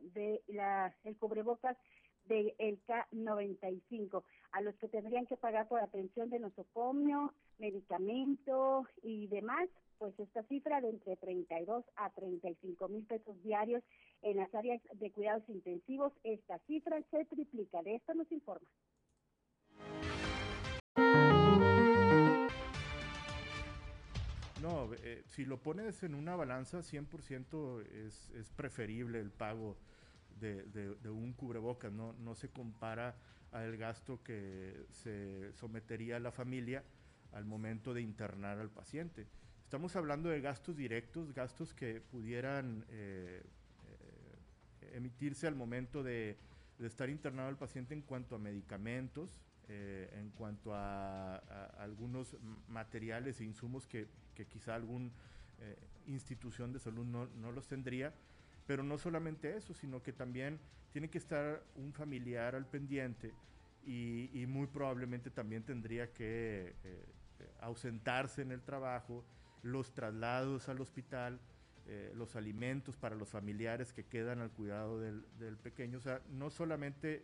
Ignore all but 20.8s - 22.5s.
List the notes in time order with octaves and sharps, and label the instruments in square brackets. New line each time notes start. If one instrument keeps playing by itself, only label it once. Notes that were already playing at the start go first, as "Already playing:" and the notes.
[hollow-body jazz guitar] C4 [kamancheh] A#4
[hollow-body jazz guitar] D3
[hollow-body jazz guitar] F2 [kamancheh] G#4
[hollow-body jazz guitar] G3
[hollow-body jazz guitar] G2 [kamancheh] A#4
[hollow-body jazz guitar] A#3
G2
D#3
C4